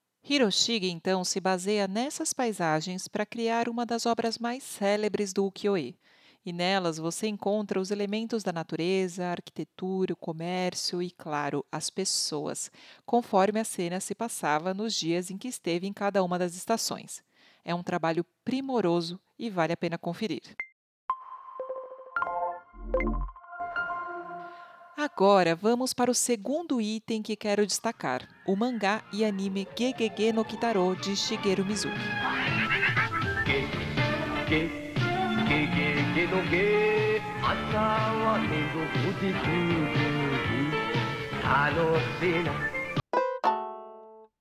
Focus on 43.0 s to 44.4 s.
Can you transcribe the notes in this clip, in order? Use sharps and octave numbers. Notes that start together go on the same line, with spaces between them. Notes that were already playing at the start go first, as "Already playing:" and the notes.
B4 C5
G#3 A3 F#4 A5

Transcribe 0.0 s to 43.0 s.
Hiroshige então se baseia nessas paisagens para criar uma das obras mais célebres do ukiyo-e, e nelas você encontra os elementos da natureza, a arquitetura, o comércio e, claro, as pessoas, conforme a cena se passava nos dias em que esteve em cada uma das estações. É um trabalho primoroso e vale a pena conferir. Agora vamos para o segundo item que quero destacar: o mangá e anime Gegege no Kitaro de Shigeru Mizuki. ゲゲゲのゲ朝は寝のふじふじ楽しいな